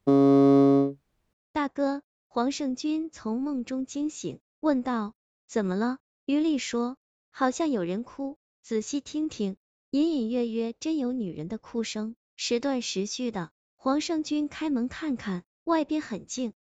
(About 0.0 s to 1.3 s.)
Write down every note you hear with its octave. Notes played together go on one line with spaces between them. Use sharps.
C#3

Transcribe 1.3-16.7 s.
大哥！”黄胜军从梦中惊醒，问道：“怎么了？”于丽说：“好像有人哭，仔细听听。”隐隐约约真有女人的哭声，时断时续的。黄胜军开门看看，外边很静，